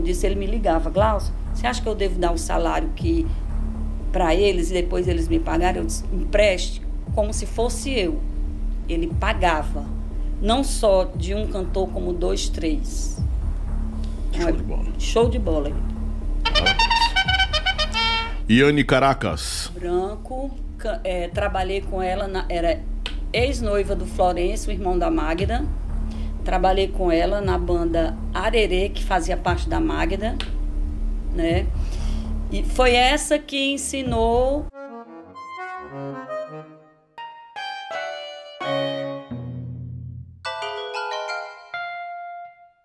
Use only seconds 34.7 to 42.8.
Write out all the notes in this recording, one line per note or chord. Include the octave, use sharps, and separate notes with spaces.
C#4
A#3
E3
F#2
C6
F#4
D2
C#3
C4
D#5
D#3
A#5
G5 G#5
D5 E5 F#5
C#3 F4 D#5 F#5 C#6
F1 B2 A#3 B3
C5 E5 A5 B5 D6 F#6
G#4 F5 B5 F#6 D7 G7
B4
G#5 A5 B5 F6 F#6
D#5 G5 C6
F5 G5 F6 C7 D7
F5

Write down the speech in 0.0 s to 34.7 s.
disso. Ele me ligava, Glaucio, você acha que eu devo dar um salário que para eles e depois eles me pagarem? Eu disse, empreste como se fosse eu. Ele pagava. Não só de um cantor, como dois, três. Show de bola. Show de bola. Iane Caracas. Branco, é, trabalhei com ela, na- era ex-noiva do Florencio, irmão da Magda. Trabalhei com ela na banda Arerê, que fazia parte da Magda, né? E foi essa que ensinou,